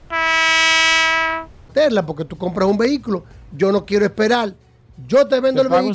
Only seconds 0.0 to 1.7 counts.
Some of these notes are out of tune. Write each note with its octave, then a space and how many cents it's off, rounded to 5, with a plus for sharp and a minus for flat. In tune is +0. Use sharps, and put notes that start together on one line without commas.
E4 -30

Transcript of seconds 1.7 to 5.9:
tela, porque tú compras un vehículo, yo no quiero esperar, yo te vendo el vehículo, un